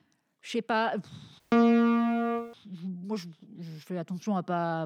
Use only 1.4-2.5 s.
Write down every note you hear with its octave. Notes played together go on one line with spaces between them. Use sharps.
A#3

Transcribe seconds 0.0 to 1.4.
Je sais pas. pff,